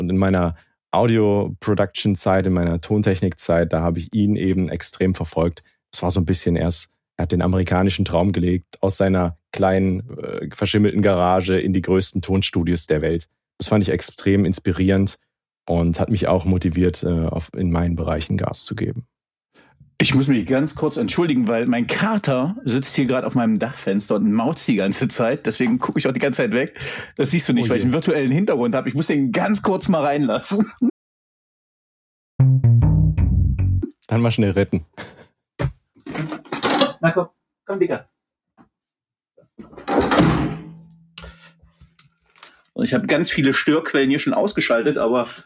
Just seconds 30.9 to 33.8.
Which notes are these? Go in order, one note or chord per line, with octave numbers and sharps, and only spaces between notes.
C3
A#2
B1 G2 D#3 D4
F1 C2 F#2
F#1